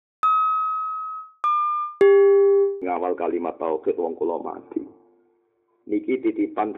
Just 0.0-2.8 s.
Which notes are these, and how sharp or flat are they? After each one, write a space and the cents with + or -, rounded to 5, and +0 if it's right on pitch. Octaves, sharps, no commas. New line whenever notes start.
D#6 +40
D6 +40
G4 +25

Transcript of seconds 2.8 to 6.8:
ngawal kalimat tauhid wong kula mati. Niki titipan